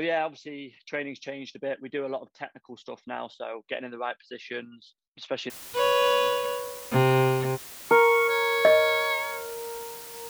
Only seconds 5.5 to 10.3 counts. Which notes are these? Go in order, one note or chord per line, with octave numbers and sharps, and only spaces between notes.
B4 C#5
C3
A#4 C#6
C#5
D#5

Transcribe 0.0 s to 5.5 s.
Yeah, obviously training's changed a bit. We do a lot of technical stuff now, so getting in the right positions, especially